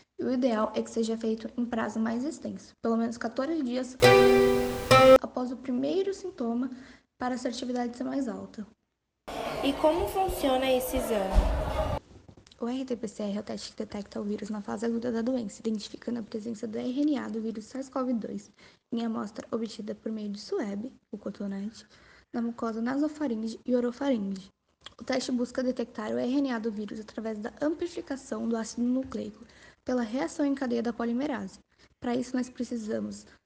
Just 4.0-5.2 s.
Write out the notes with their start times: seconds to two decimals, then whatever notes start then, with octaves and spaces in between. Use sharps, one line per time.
4.02 B3 G4
4.91 C4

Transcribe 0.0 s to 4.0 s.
e o ideal é que seja feito em prazo mais extenso, pelo menos 14 dias